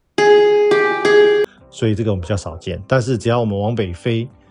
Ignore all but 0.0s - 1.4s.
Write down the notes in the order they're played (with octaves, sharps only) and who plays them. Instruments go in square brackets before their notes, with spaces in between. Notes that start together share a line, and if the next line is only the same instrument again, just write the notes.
[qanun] G#4
G4
G#4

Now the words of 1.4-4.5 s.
所以这个我们比较少见，但是只要我们往北飞，